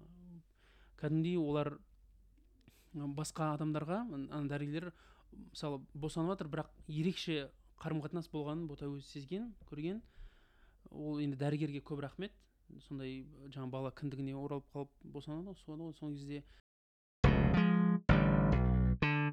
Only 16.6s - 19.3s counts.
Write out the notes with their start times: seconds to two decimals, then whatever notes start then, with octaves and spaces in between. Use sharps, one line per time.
17.24 F1 C#2 B2
17.54 F3 G#3
18.09 A1 D3 G3
18.52 B1
19.02 D3